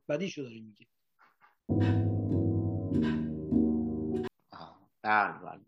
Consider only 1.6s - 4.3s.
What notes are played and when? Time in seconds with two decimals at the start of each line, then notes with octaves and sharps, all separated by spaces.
1.69 G#1 F#2 E3 B3
2.30 G#1 F#2 E3 B3
2.91 D#2 D#3 F#3
3.51 D#2 D#3 F#3
4.12 F#4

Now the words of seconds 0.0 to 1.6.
بدیشو داری میگه